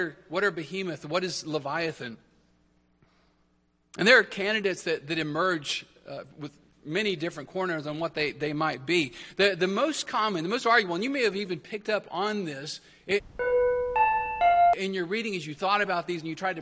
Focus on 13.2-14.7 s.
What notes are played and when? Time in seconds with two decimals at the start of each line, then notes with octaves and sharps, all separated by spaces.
13.39 B4
13.96 A5
14.41 F5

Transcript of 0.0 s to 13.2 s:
are, what are behemoth? What is Leviathan? And there are candidates that, that emerge uh, with many different corners on what they, they might be. The, the most common, the most arguable, and you may have even picked up on this in,